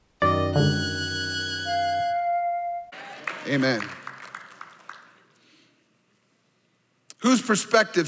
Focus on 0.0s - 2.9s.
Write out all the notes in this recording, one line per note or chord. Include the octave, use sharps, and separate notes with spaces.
F#2 D#3 D5 D#5
G#2 D3 F#6 G#6
F5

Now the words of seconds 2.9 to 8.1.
Amen. Whose perspective